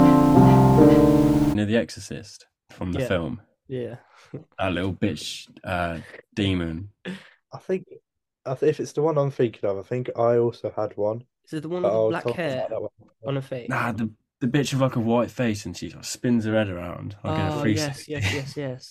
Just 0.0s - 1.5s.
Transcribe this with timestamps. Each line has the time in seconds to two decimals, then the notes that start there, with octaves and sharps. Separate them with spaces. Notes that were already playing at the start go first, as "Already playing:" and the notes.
Already playing: D3 F3 C4
0.34 C2 C3 F3
0.78 D3 A3 D#4 A#4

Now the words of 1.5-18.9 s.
know The Exorcist from the Yeah. film? Yeah. That little bitch uh demon. I think I th if it's the one I'm thinking of, I think I also had one, Is it the one with the black hair about that one. on her face? Nah, the the bitch with like a white face and she like, spins her head around like in a oh, three yes, yes, yes, yes.